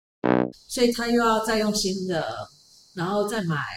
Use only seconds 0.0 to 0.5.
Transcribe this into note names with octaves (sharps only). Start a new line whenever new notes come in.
B1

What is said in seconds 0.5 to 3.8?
所以他又要再用新的，然后再买，